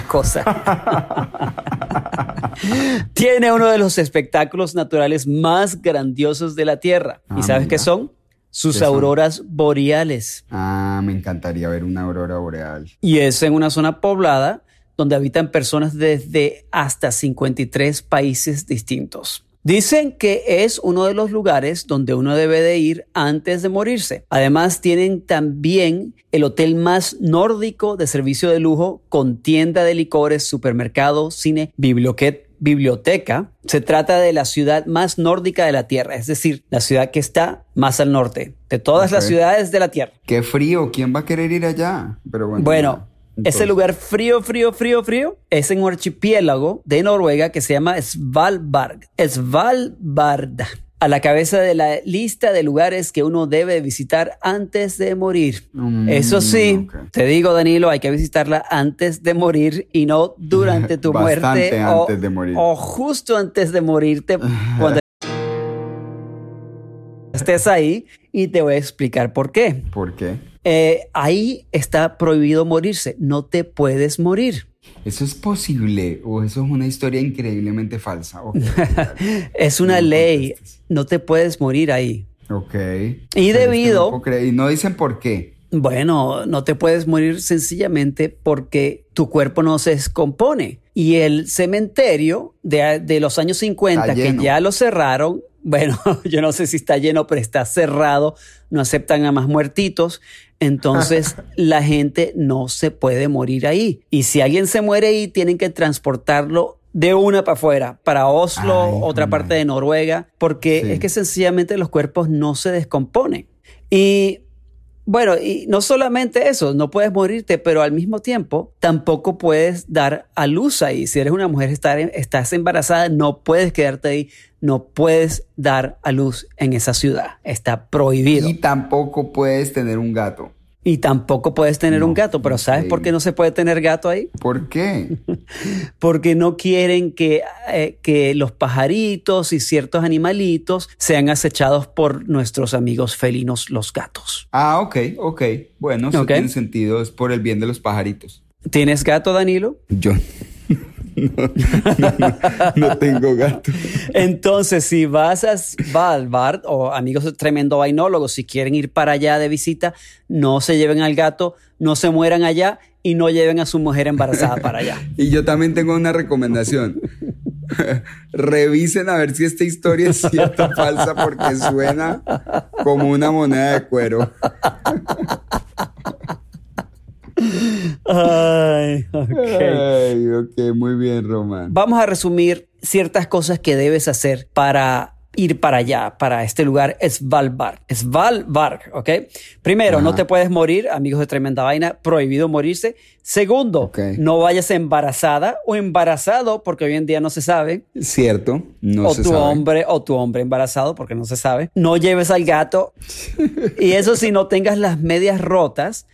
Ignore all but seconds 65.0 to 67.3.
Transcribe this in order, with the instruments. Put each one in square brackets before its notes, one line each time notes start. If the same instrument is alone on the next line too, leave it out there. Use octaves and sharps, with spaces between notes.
[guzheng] A#2 D#3 E3 G4 G#4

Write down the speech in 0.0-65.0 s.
cosa. Tiene uno de los espectáculos naturales más grandiosos de la Tierra. ¿Y Ah, sabes mira. qué son? Sus auroras boreales. Ah, me encantaría ver una aurora boreal. Y es en una zona poblada donde habitan personas desde hasta 53 países distintos. Dicen que es uno de los lugares donde uno debe de ir antes de morirse. Además tienen también el hotel más nórdico de servicio de lujo con tienda de licores, supermercado, cine, biblioque- biblioteca. Se trata de la ciudad más nórdica de la Tierra, es decir, la ciudad que está más al norte de todas las ciudades de la Tierra. Qué frío, ¿quién va a querer ir allá? Pero bueno. Bueno, entonces- ese lugar frío, frío, frío, frío es en un archipiélago de Noruega que se llama Svalbard. Svalbard. A la cabeza de la lista de lugares que uno debe visitar antes de morir. Mm, Eso sí, te digo, Danilo, hay que visitarla antes de morir y no durante tu muerte o, antes de morir. o justo antes de morirte cuando